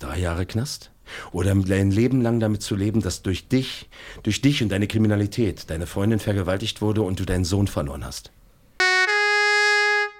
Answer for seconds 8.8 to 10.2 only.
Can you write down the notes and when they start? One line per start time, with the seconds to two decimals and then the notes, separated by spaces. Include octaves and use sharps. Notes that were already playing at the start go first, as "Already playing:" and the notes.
Already playing: F#4
9.08 G#4